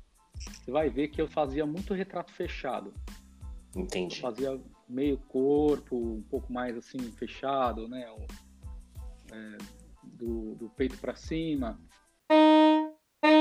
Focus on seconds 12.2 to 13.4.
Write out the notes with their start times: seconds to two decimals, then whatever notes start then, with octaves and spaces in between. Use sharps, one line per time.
12.30 D#4
13.23 D#4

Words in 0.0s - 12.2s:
você vai ver que eu fazia muito retrato fechado. Entendi. Eu fazia meio corpo, um pouco mais assim, fechado, né? É, do, do peito para cima,